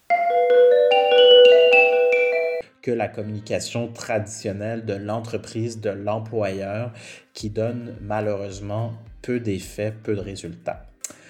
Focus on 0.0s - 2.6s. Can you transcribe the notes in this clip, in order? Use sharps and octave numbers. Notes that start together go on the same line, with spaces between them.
F5
B4
B4
D5
G5 F7
B4
F#7
B4
F7
E5
G5 E7
B4
B4 D7
E5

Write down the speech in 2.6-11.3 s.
que la communication traditionnelle de l'entreprise, de l'employeur, qui donne malheureusement peu d'effets, peu de résultats.